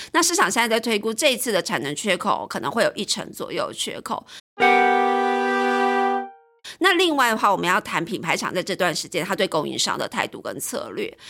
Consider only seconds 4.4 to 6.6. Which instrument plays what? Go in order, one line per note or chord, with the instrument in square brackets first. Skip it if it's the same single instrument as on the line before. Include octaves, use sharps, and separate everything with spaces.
[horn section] B3 G4 [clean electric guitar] A#4 F#5 [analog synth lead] G5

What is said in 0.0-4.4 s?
那市场现在在推估这一次的产能缺口可能会有一成左右缺口。